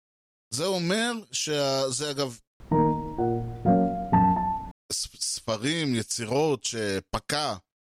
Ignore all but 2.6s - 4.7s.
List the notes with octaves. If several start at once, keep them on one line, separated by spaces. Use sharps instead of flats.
D#3 A#3 A#5
A#2 F#5
F#3 A#3 C#4 F5
F#2 A5
A5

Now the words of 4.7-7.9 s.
ספרים, יצירות שפקע